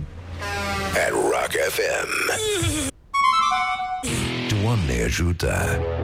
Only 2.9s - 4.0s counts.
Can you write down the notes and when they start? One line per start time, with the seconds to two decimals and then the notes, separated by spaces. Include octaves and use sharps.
3.14 C#6
3.23 C6
3.33 E6
3.42 D6
3.51 F#5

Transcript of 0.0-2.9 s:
at Rock FM.